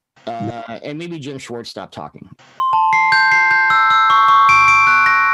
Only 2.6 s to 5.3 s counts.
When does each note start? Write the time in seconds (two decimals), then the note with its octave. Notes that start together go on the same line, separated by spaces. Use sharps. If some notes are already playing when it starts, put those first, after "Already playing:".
Already playing: C6
2.73 A5
2.93 C7
3.12 G6
3.32 C7
3.51 G6
3.70 E6
3.90 E6
4.10 C#6
4.28 C#6
4.49 D7
4.68 D7
4.87 F#6
5.06 A#6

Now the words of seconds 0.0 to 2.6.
Uh, and maybe Jim Schwartz stop talking.